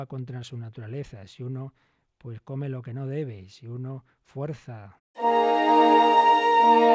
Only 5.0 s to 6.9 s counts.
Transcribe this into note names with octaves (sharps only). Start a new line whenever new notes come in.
A#3 D#4 G#4 A#4 A#5
A#3 D#4